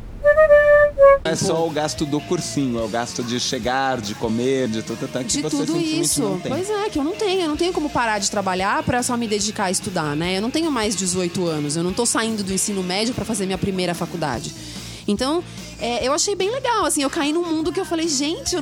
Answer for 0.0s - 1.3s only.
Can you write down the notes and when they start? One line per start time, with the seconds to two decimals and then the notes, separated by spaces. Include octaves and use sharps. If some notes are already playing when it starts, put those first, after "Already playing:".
0.24 D5
0.35 D#5
0.48 D5
0.98 C#5